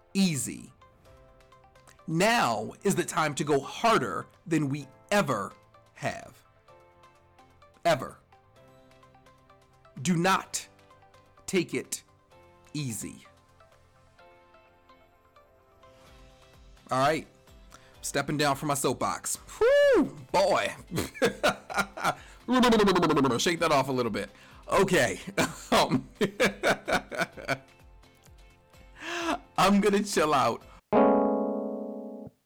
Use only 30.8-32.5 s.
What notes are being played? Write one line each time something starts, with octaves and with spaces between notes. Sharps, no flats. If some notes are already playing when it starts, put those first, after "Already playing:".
G#3 A3 B3 C#4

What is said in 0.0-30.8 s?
easy. Now is the time to go harder than we ever have. Ever. Do not take it easy. All right. Stepping down from my soapbox. Whoo, boy. Shake that off a little bit. Okay. Um, I'm going to chill out